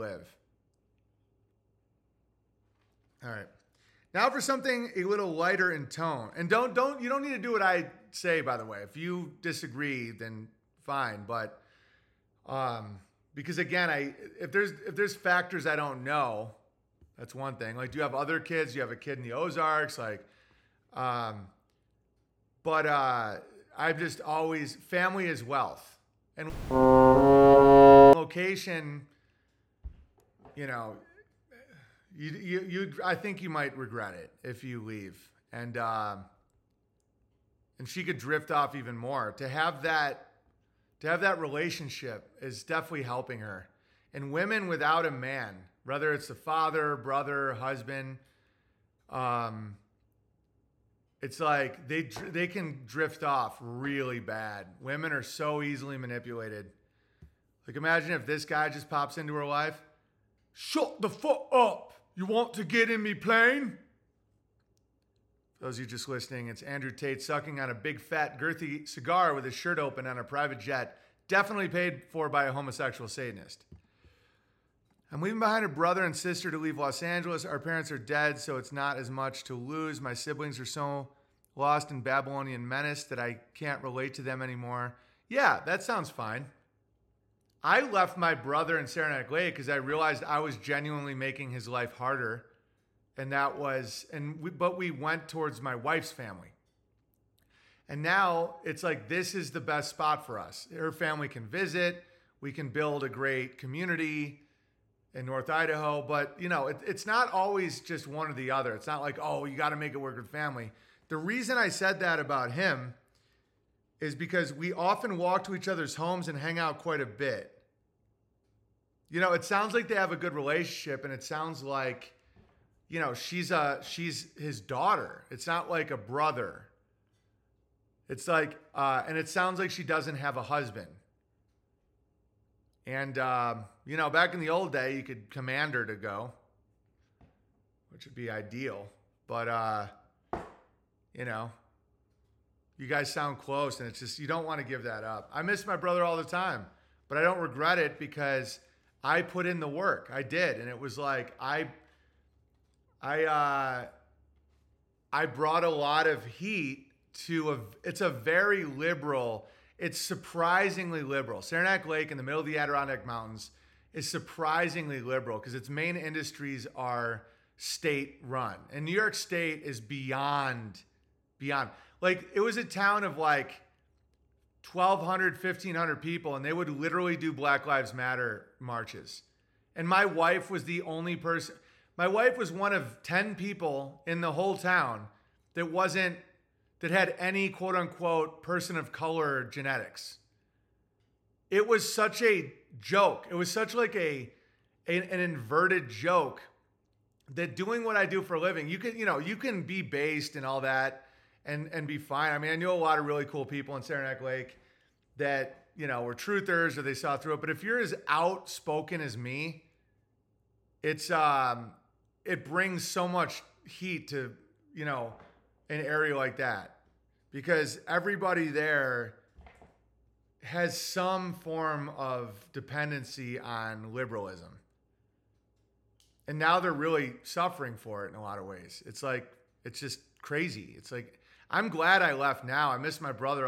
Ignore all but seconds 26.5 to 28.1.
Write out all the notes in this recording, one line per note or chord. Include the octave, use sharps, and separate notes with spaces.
C3
C#3
C#3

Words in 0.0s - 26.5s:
live. All right. Now for something a little lighter in tone. And don't don't you don't need to do what I say by the way. If you disagree then fine, but um because again, I if there's if there's factors I don't know, that's one thing. Like do you have other kids? Do you have a kid in the Ozarks like um but uh I've just always family is wealth. And